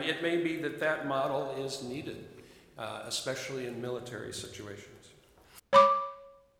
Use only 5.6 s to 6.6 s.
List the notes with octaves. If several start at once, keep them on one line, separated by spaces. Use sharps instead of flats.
C#5 B5 D6